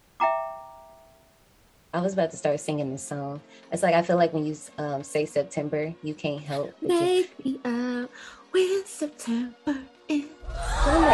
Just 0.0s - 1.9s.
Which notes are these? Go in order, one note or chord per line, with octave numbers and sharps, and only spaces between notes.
E5 G5 A#5 D6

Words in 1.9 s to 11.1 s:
I was about to start singing this song. It's like I feel like when you um, say September, you can't help. Make me up with September. Sunday.